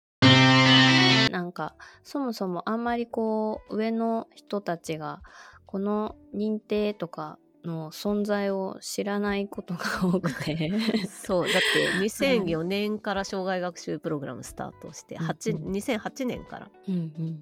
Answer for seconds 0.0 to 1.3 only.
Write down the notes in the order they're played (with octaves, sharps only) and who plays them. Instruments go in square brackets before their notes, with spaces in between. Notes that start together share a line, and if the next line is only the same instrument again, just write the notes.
[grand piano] C3 [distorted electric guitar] C4
[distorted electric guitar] B3
C4
E4
F#4
A3